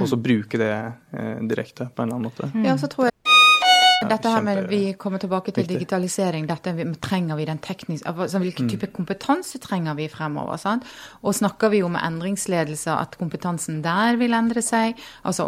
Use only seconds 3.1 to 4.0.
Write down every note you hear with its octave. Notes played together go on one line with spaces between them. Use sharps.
D#6
F#5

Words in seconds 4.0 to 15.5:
jeg dette her med Vi kommer tilbake til viktig. digitalisering. dette Trenger vi den tekniske altså, Hvilken mm. type mm. kompetanse trenger vi fremover? Sant? Og snakker vi om endringsledelse, at kompetansen der vil endre seg? Altså